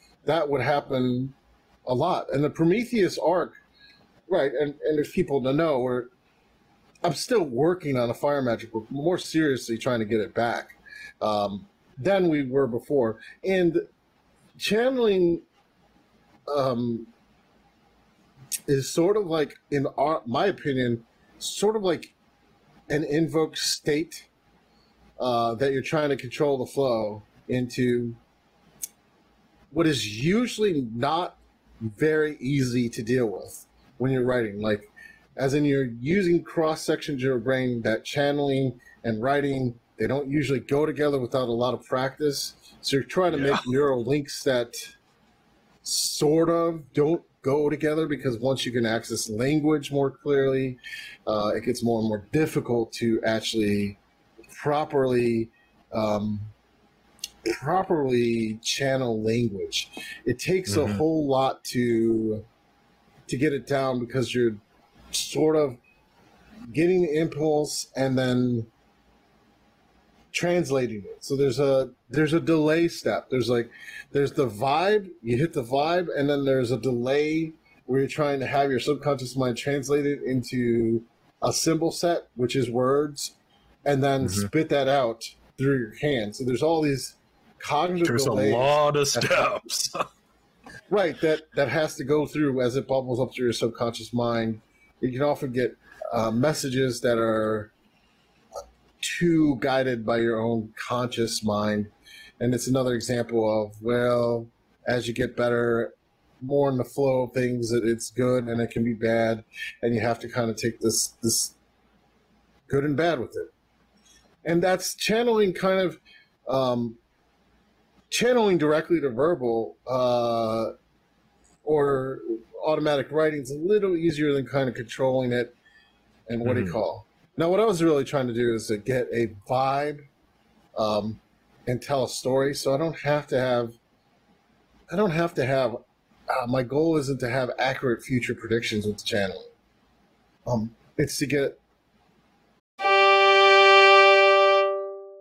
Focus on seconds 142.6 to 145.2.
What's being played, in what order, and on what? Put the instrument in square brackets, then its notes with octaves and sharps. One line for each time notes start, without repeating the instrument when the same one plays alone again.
[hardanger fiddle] G4 D5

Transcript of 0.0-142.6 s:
that would happen a lot. And the Prometheus arc, right? And and there's people to know where I'm still working on a fire magic book, more seriously trying to get it back um, than we were before, and channeling um, is sort of like, in our, my opinion, sort of like an invoked state uh, that you're trying to control the flow into what is usually not very easy to deal with when you're writing. Like, as in, you're using cross sections of your brain that channeling and writing they don't usually go together without a lot of practice. So you're trying to yeah. make neural links that sort of don't go together because once you can access language more clearly, uh, it gets more and more difficult to actually properly um, properly channel language. It takes mm-hmm. a whole lot to to get it down because you're sort of getting the impulse and then translating it. So there's a there's a delay step. There's like there's the vibe, you hit the vibe, and then there's a delay where you're trying to have your subconscious mind translate it into a symbol set, which is words, and then mm-hmm. spit that out through your hand. So there's all these cognitive There's a lot of steps. right, that that has to go through as it bubbles up through your subconscious mind. You can often get uh, messages that are too guided by your own conscious mind. And it's another example of, well, as you get better, more in the flow of things, that it's good and it can be bad, and you have to kind of take this this good and bad with it. And that's channeling kind of um, channeling directly to verbal uh, or automatic writing is a little easier than kind of controlling it and what do you Mhm. call now what i was really trying to do is to get a vibe um, and tell a story so i don't have to have i don't have to have uh, my goal isn't to have accurate future predictions with the channel um, it's to get